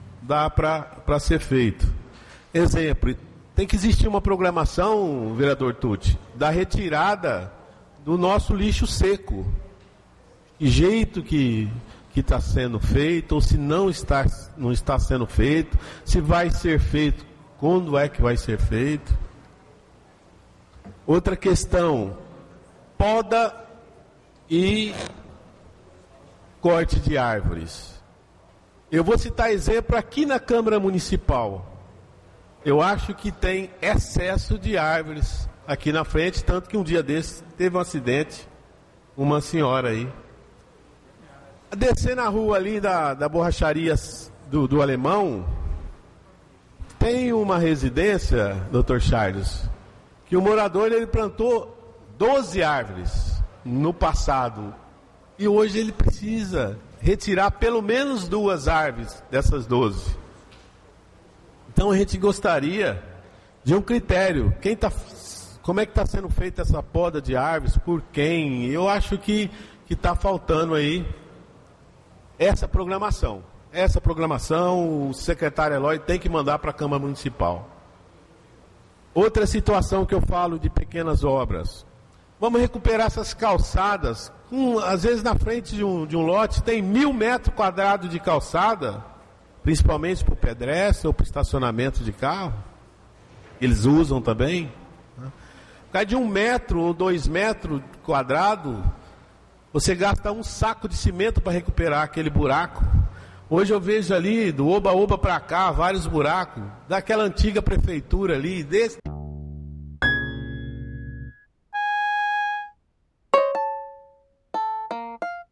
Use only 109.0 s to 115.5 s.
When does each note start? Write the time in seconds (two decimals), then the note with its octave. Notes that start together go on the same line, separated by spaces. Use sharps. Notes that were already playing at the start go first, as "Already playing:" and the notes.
109.06 D2
110.02 C2 A#2 C#3 G#6
111.75 G#5
113.34 C5 C#5 D#5
113.55 A5
114.54 A4
114.91 A#3
115.22 F5